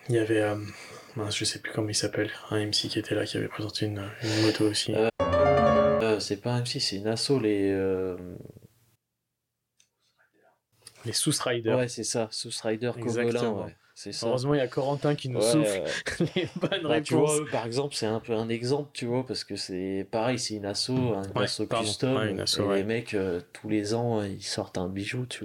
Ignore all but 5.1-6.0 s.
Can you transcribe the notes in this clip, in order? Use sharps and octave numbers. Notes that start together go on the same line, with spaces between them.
F2 C#5
D5
C#3
F5
D2 D5
C#5
C#3 D5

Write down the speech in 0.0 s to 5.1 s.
Il y avait, mince, je sais plus comment il s'appelle, un MC qui était là, qui avait présenté une, une moto aussi.